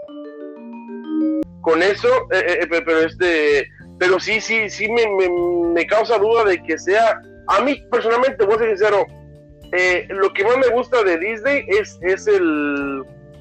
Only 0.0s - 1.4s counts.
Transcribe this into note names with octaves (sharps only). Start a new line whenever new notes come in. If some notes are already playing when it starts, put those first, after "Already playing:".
Already playing: D5
D4
A4
F#4
A#3
A#3
G4
D#4
C#5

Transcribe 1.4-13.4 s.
con eso, eh, pero este, pero sí, sí, sí me, me, causa duda de que sea, a mí personalmente, voy a ser sincero, lo que más me gusta de Disney es, es el,